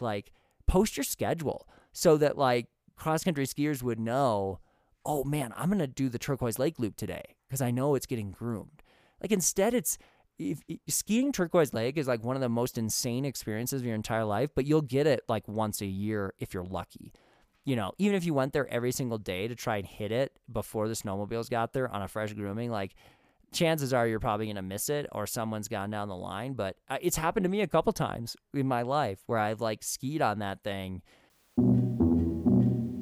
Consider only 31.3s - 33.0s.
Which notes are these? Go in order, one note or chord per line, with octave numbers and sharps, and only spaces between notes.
B2 G3
E2
B2 G3